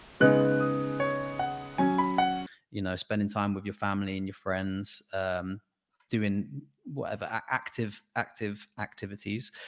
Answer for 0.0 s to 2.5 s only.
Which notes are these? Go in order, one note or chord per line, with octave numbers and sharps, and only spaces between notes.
C#3 G#3 B3 D#4 F#6
D#6
C#5
F#5
F#3 C#4 G#5
B5
F#5